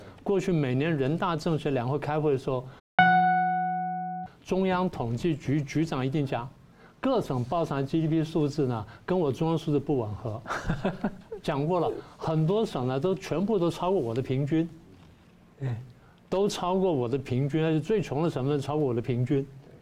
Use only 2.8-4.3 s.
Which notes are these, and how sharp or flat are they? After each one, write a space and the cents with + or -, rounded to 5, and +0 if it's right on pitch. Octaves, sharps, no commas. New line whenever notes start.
F3 +0 F#5 +0